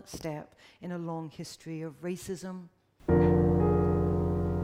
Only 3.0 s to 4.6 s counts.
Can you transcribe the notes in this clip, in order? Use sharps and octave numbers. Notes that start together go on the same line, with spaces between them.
F1 F2 D3 F3 A#4
G#4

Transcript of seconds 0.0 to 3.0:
step in a long history of racism